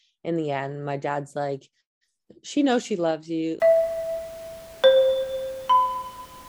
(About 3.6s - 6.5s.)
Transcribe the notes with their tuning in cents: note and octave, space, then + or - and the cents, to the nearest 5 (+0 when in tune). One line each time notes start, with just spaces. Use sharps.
E5 -5
C5 +15
B5 +35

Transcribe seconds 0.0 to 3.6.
in the end, my dad's like, she knows she loves you.